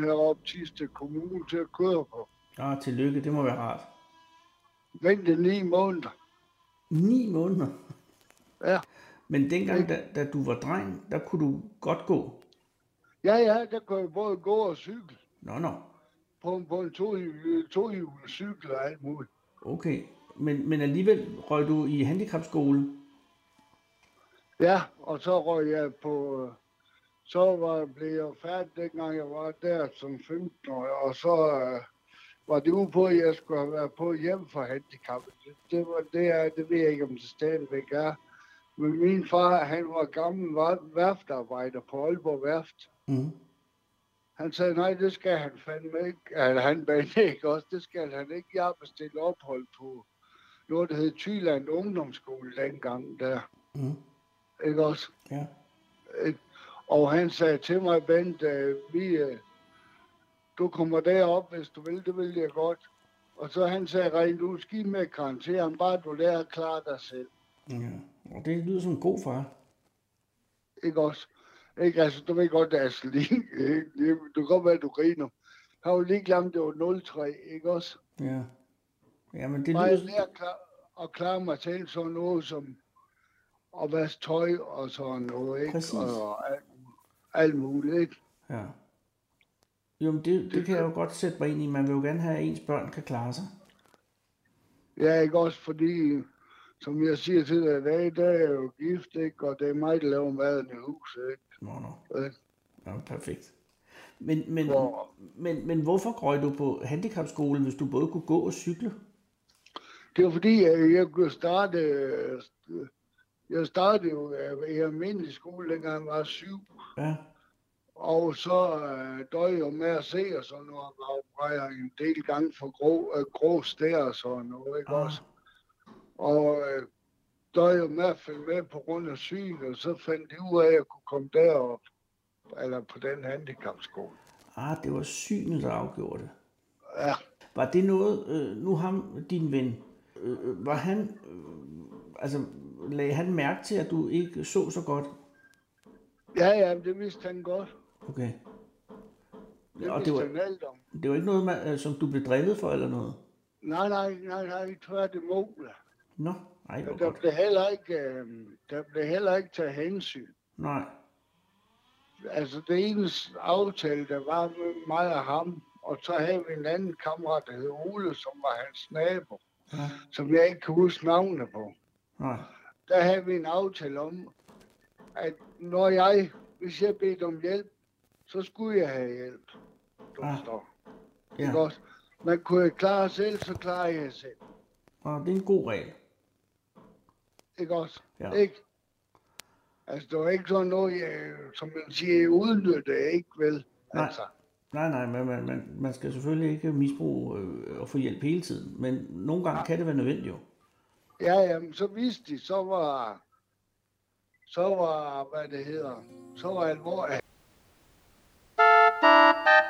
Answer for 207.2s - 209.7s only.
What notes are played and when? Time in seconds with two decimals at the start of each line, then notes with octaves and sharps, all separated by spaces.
208.59 A4 F5
209.03 D4 E4 A#5
209.46 D#5 G5 A5